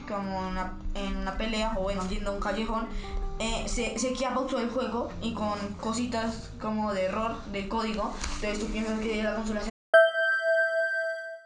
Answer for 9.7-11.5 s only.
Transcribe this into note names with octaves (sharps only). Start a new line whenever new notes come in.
E5 G6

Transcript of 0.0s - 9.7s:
como en una, en una pelea o bueno, yendo a un callejón, eh, se, se queda pausado el juego y con cositas como de error del código, entonces tú piensas que la consola se